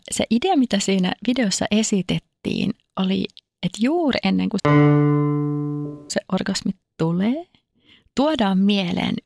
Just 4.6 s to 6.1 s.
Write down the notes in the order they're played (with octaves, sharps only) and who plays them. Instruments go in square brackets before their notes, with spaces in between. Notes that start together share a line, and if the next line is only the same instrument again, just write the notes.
[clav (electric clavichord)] D3